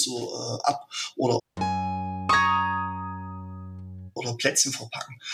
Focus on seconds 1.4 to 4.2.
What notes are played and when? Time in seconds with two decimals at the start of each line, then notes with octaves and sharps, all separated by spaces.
1.57 F#2 G#5
2.29 A#5 C#6 D#6 G#6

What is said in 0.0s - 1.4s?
so äh, ab oder,